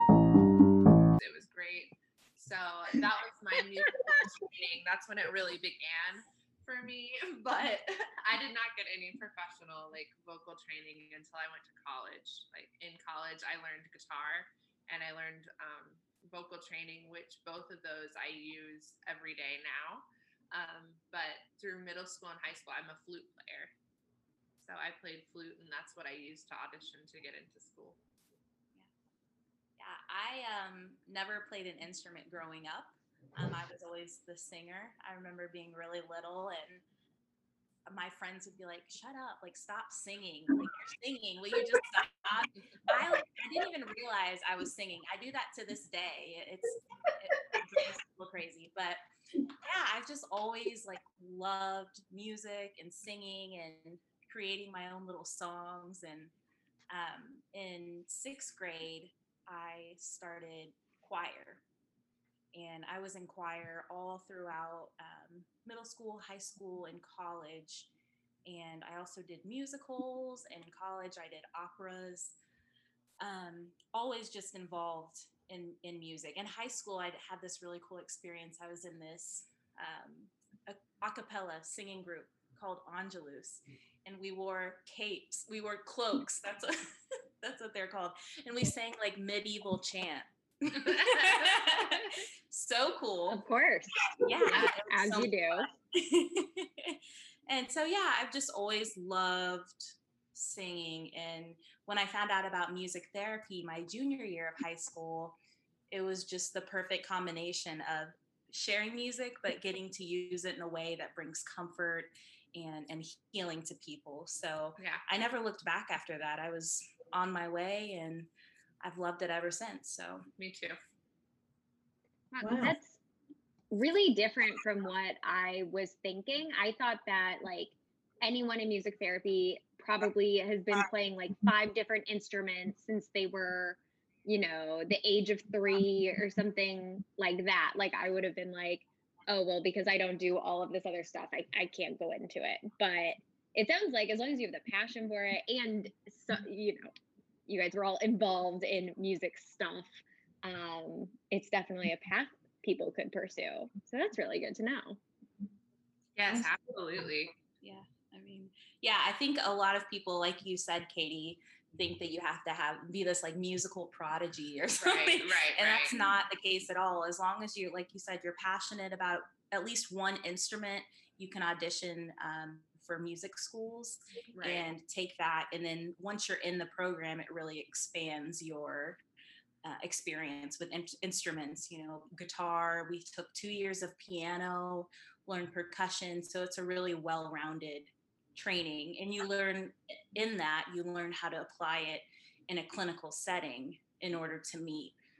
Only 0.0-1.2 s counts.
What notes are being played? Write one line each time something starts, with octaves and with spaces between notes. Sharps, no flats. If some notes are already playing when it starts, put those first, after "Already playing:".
Already playing: A#5
A1
G2
G2
A1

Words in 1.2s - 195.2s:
It was great. So that was my musical training. That's when it really began for me. But I did not get any professional like vocal training until I went to college. Like in college, I learned guitar and I learned um, vocal training, which both of those I use every day now. Um, but through middle school and high school, I'm a flute player. So I played flute, and that's what I used to audition to get into school. I um, never played an instrument growing up. Um, I was always the singer. I remember being really little and my friends would be like, "Shut up! Like, stop singing! Like, you're singing. Will you just stop?" I I didn't even realize I was singing. I do that to this day. It's it's a little crazy, but yeah, I've just always like loved music and singing and creating my own little songs. And um, in sixth grade, I started choir, and I was in choir all throughout. Um, middle school, high school, and college. And I also did musicals. In college, I did operas. Um, always just involved in in music. In high school, I had this really cool experience. I was in this um, a, a cappella singing group called Angelus, and we wore capes. We wore cloaks. That's what that's what they're called. And we sang like medieval chant. so cool. Of course. Yeah. As so you do. and so, yeah, I've just always loved singing. And when I found out about music therapy my junior year of high school, it was just the perfect combination of sharing music, but getting to use it in a way that brings comfort and, and healing to people. So yeah. I never looked back after that. I was on my way and I've loved it ever since. So me too. Wow. That's really different from what I was thinking. I thought that like anyone in music therapy probably has been playing like five different instruments since they were, you know, the age of three or something like that. Like I would have been like, oh, well, because I don't do all of this other stuff, I, I can't go into it. But it sounds like as long as you have the passion for it and so, you know, you guys were all involved in music stuff um, it's definitely a path people could pursue. So that's really good to know. Yes, absolutely. Yeah. I mean, yeah, I think a lot of people, like you said, Katie, think that you have to have be this like musical prodigy or something. Right, right. And right. that's not the case at all. As long as you, like you said, you're passionate about at least one instrument, you can audition um, for music schools right. and take that. And then once you're in the program, it really expands your uh, experience with in- instruments, you know, guitar. We took two years of piano, learned percussion. So it's a really well rounded training. And you learn in that, you learn how to apply it in a clinical setting in order to meet